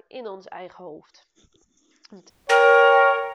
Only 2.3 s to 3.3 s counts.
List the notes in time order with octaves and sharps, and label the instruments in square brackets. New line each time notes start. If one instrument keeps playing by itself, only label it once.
[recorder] A#4 [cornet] C#5 [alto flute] G5